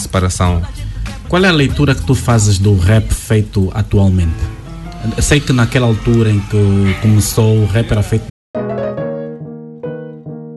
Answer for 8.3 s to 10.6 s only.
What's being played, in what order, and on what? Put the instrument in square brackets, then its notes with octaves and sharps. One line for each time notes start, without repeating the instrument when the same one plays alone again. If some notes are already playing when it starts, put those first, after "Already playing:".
[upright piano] B2 G#3 B3 D#5
E5
C#5
D#5
D#3 A#3 C#5
D#3 A#3
D#3 A#3 B4
D#3 A#3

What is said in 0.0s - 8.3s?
separação. Qual é a leitura que tu fazes do rap feito atualmente? Sei que naquela altura em que começou o rap era feito